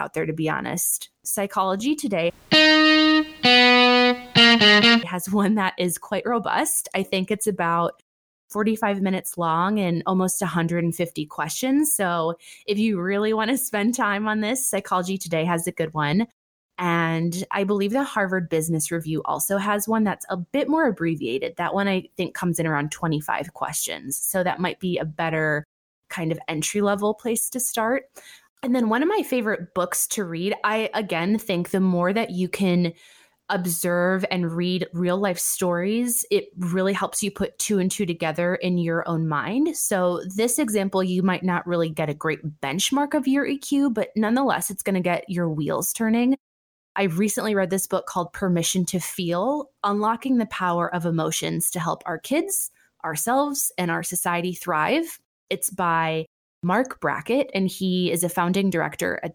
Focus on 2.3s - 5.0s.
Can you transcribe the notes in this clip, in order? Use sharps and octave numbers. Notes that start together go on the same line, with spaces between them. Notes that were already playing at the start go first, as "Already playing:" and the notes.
D#4
B3
A#3
G#3
A#3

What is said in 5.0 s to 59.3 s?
has one that is quite robust. I think it's about 45 minutes long and almost 150 questions. So if you really want to spend time on this, Psychology Today has a good one. And I believe the Harvard Business Review also has one that's a bit more abbreviated. That one I think comes in around 25 questions. So that might be a better kind of entry level place to start. And then one of my favorite books to read, I again think the more that you can observe and read real life stories, it really helps you put two and two together in your own mind. So, this example, you might not really get a great benchmark of your EQ, but nonetheless, it's going to get your wheels turning. I recently read this book called Permission to Feel Unlocking the Power of Emotions to Help Our Kids, Ourselves, and Our Society Thrive. It's by Marc Brackett, and he is a founding director at